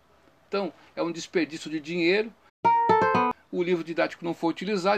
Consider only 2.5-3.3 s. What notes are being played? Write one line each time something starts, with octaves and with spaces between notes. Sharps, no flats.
A#4
A4
C5
B3